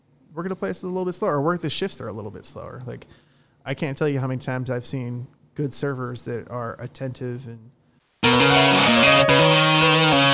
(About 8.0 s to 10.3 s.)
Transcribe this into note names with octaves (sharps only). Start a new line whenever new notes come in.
B2 A#4
B4
C#3 A#4
F#5
E5
F#2
G#2
A#2 D#5
C#5
C#3 D#5
C#5
C#3 B4
D#3 C#5
B4
C#3 C#5